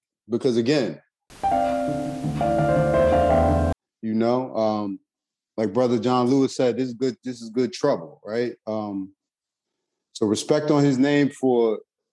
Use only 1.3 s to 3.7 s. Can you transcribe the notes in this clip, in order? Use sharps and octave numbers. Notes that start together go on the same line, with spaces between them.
G5
C4 D5 F5
C4
D3
D3
D2
E3 D5 F5
D2 D5 F5
C5
D2 D5
E2 C5 E5
D3 D5 F5
E2 E5 G5
D3